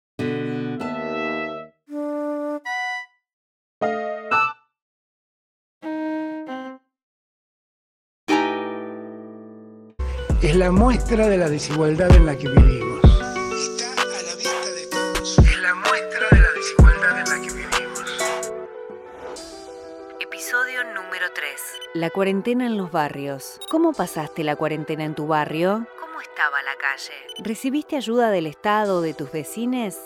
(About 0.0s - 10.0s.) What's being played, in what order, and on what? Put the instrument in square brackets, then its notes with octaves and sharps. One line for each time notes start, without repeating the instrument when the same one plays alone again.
[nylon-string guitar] B2 D3
[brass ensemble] D#2 E5 [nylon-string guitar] B3 A5
[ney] D4
[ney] F#5 [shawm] B5
[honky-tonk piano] A3 D#5 F5
[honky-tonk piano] A5 D6 F#6 [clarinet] E6
[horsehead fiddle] D#4
C4
[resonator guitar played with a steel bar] A2 D#4 G4 B4 G#5 A#5